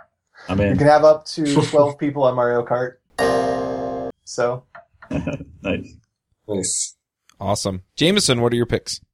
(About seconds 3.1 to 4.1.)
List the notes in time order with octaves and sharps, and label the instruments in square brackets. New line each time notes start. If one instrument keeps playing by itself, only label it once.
[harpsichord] C2 A#2 F3 A#5